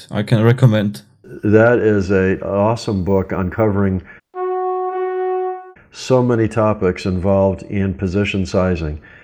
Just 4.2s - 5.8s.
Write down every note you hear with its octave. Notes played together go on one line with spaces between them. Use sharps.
F#4
F#4